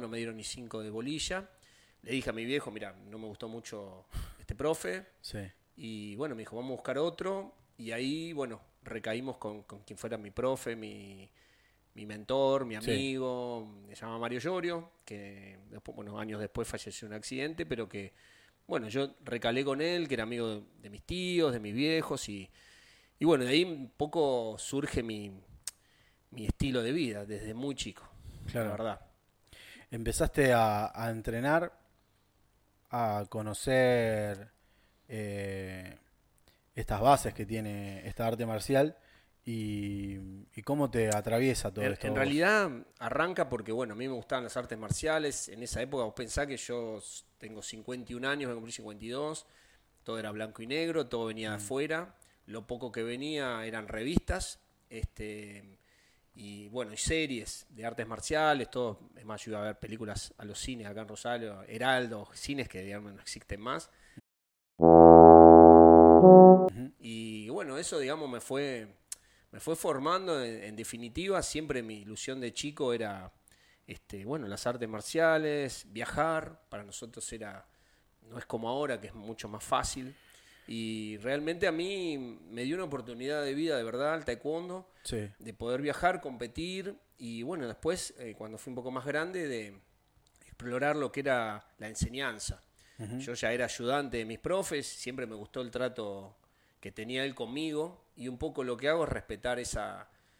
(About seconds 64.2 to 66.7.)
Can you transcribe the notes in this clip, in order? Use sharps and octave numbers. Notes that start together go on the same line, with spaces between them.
E2
F#3